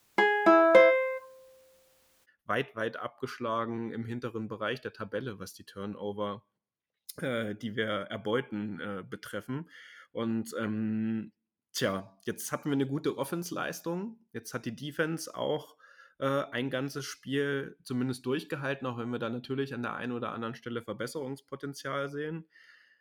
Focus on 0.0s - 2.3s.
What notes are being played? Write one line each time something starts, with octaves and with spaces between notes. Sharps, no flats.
G#4
E4
C5